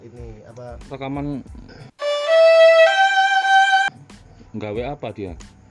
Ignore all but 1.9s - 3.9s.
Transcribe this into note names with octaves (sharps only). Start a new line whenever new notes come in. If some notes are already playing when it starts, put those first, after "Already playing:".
D5
E5
G5
G5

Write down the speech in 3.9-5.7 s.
nggawe apa dia?